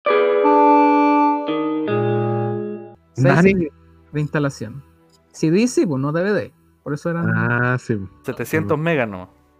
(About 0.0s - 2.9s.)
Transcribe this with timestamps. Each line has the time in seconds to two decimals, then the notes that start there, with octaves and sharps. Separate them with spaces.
0.06 G#4 B4 D5
0.45 D4
1.48 D#3
1.88 A#2 G#3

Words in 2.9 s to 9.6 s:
6 Nani. CD de instalación. CD sí, pues no DVD. Por eso eran. Ah, sí. 700 megas no.